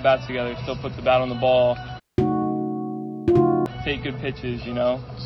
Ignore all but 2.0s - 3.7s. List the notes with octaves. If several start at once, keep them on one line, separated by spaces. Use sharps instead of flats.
C#3 A3 D#4 F#4
F4
C#3 F3 A3 D#4 F#4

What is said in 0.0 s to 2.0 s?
bats together, still put the bat on the ball,